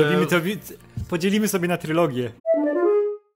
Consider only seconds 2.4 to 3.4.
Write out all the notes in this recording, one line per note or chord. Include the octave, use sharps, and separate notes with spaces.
E5
D4
D5
F4
G#4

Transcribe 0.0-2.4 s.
Zrobimy to, podzielimy sobie na trylogię.